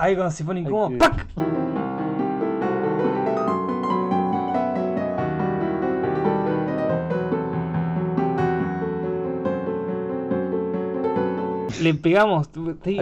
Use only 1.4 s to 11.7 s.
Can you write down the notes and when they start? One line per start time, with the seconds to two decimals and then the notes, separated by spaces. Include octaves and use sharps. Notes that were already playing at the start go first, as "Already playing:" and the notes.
Already playing: E2 D#3 F#3 E4 G4
1.54 C4
1.76 C2
1.98 D#3
2.19 C3 G4
2.41 A3 E4
2.61 C2 F#4
2.83 D#3 A4
2.99 B4
3.04 C3 A4
3.15 G4
3.25 A3 E5
3.37 D#6
3.47 F#2 C6
3.68 B3 C6
3.83 C6
3.90 F#3 B5
4.11 F#2 G5
4.32 F#2 F#5
4.48 F#5
4.54 B3 E5
4.75 F#3 E5
4.96 F#2 D#5
5.18 D#2 F#4
5.39 G3 F#4
5.60 D#3 E4
5.82 C4 F#4
6.03 D#2 G4
6.15 G4
6.24 G3 A4
6.46 D#3 B4
6.68 C4 D#5
6.78 D#5
6.89 E2 C5
7.10 F#3 B4
7.32 C3 A4
7.53 E2
7.74 E2
7.96 F#3
8.17 C3 G4
8.38 E2 F#4
8.60 F#2
8.81 A3
9.03 F#3
9.24 C4
9.45 F#2 C5
9.66 A3
9.88 F#3
10.09 C4
10.31 F#2 C5
10.52 A3
10.74 F#3
10.94 C4
11.04 A4
11.16 F#2 B4
11.37 A3 A4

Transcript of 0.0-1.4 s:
Ahí cuando se pone incómodo, ¡pac!